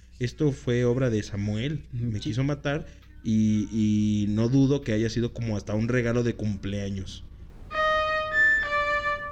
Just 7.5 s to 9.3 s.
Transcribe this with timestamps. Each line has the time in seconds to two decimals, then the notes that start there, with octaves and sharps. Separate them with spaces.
7.72 D#5
8.33 A6
8.65 D5